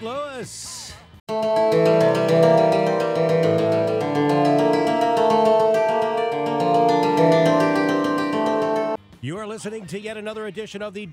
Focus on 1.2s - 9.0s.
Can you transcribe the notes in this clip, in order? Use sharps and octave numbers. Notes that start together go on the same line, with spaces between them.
A3
A3
E4
E3
G3
C3
G3
E3
A#3
G3
G3
C4
G3
E3
E3
A2
A2
G3
G3
D3
D3
F3
E4
A#3
E4
A#3
A#3
A3
A3
A3
A3
G4
A#3
A#3
D5
D3
A#3
F3
A#3
D4
G3
E3
D4
C4
G4
G4
C4
C4
G4
A3
C4
A3
A4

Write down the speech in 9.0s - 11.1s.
You are listening to yet another edition of the.